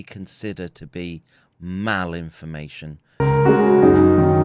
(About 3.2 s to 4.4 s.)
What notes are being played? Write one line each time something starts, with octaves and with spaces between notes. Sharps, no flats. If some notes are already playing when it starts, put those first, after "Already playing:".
Already playing: C#2 A#4
C#3 G#3 F#4
F#2 D#4
D#3 F#3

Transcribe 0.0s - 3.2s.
consider to be malinformation,